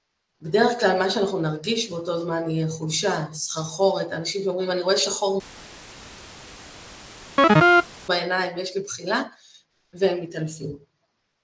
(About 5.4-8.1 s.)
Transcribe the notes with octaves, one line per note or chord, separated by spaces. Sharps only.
C#4
E4
G#3
D#3
F4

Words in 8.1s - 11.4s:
בעיניים ויש לי בחילה, והם מתעלפים.